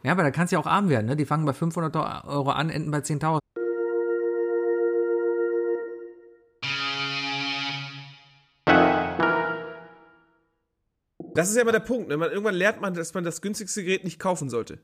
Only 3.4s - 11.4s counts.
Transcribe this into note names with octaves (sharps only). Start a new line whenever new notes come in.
F4 A#4
C#3
F2 D#3 D#4 E5 F#5 G#5
E3 A#4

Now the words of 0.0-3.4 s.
ja, aber da kannst du ja auch arm werden, ne? Die fangen bei 500 Euro an, enden bei 10.000.